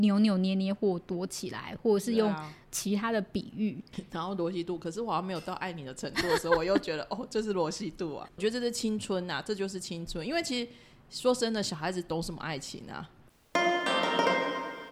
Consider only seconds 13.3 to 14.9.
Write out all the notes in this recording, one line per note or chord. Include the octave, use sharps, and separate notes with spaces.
F4
A3 C4 D#4 G4
A#4
A#4
C5